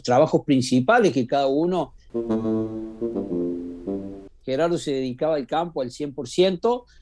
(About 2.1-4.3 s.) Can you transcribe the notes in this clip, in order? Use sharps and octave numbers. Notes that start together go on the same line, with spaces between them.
A#2
A2
A2
A#2
G2
F2
G2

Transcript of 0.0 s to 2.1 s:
trabajos principales, que cada uno,